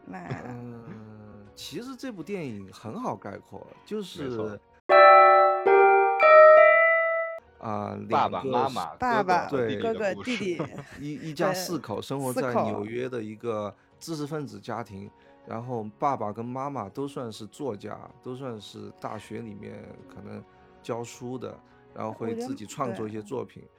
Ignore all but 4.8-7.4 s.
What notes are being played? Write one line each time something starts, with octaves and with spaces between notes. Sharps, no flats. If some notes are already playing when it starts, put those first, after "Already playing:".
F#4 D5 E5 G5 E6
G4 A#4 G5
D#5 E6 D7
E5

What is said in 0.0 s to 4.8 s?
那嗯，其实这部电影很好概括，就是